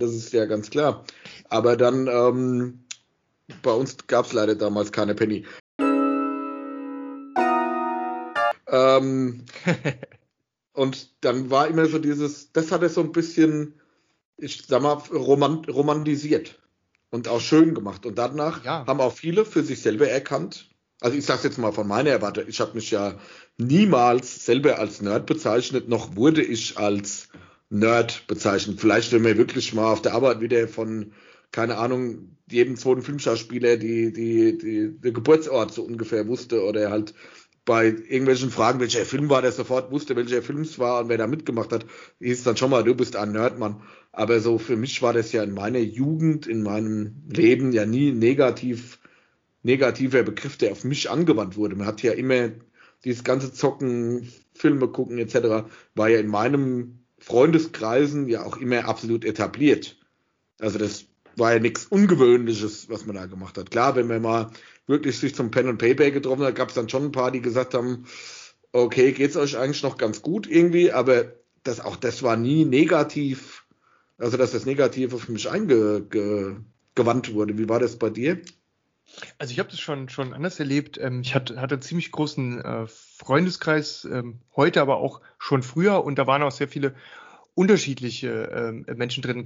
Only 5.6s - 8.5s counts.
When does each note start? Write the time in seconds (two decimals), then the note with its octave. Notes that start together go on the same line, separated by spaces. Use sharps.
5.79 C#4 D#4 G#4 B4 E6
7.36 B3 E4 F4 F#5 A#5 D#6
8.35 D5 F5 G#5 D6 F6 A6